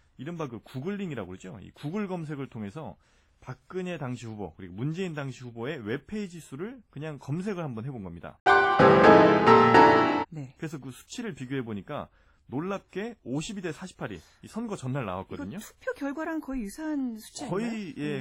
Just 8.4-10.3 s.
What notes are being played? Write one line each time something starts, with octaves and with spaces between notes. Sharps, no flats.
G4 F#5 G5 C6 D6
C#2 A2 E3 F3 G3
F2 G#3 D#4 E4 A4 G#5
A#2 G4 A4 A#5 E6
D4 E4 F#4 A4 G#5 A#5